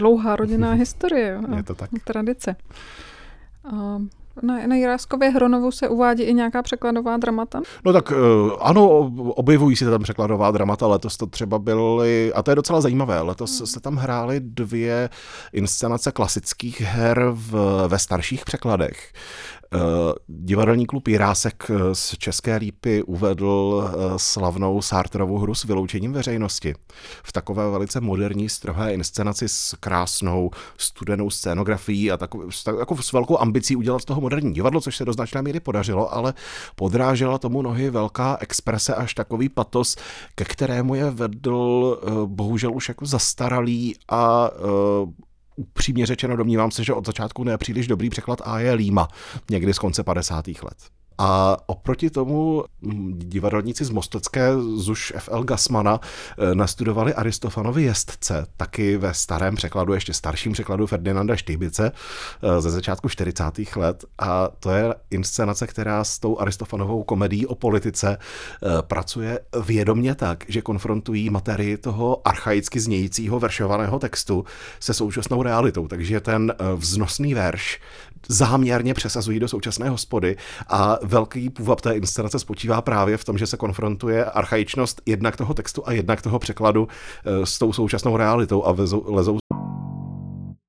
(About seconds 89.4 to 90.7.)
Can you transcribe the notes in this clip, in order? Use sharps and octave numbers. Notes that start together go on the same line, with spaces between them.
F#1